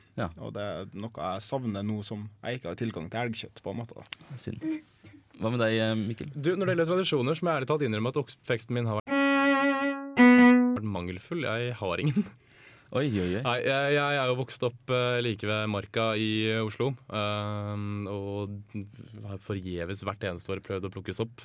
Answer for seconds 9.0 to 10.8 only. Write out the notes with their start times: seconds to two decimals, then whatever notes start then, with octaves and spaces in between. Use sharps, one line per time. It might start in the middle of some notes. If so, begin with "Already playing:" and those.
9.09 C#4
10.17 B3